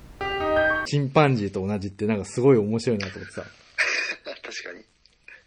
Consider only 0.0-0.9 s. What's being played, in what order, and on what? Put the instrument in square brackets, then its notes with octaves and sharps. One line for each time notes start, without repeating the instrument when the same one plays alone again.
[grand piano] G4
D#4
G6
C#6